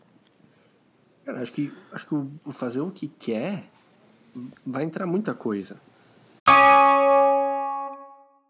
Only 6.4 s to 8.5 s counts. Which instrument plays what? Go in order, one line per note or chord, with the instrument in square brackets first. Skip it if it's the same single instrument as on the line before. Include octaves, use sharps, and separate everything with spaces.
[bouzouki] C#4 [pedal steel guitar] G#5 D6 D#6